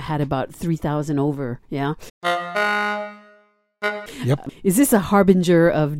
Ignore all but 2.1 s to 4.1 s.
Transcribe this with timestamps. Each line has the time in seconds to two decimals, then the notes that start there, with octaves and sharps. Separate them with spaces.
2.25 F3
2.56 G#3
3.83 G#3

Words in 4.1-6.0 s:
Yep. Is this a harbinger of